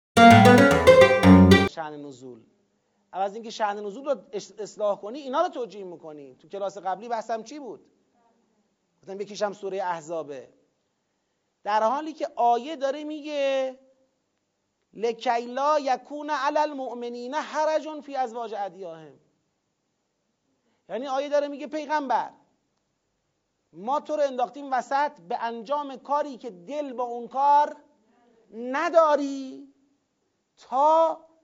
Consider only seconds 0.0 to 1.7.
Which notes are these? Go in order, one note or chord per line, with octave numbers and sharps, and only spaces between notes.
A#3
A2
B3
C#4
E2
C5
G4
F#2
G4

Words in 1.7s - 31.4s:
شأن نزول. از اینکه شأن نزول رو اصلاح کنی اینا رو توجیه می‌کنی. تو کلاس قبلی بحثم چی بود؟ گفتم یکیشم سوره احزابه. در حالی که آیه داره میگه لکیلا یکون علی المؤمنین حرج فی ازواج ادیاهم. یعنی آیه داره میگه پیغمبر ما تو رو انداختیم وسط به انجام کاری که دل با اون کار نداری تا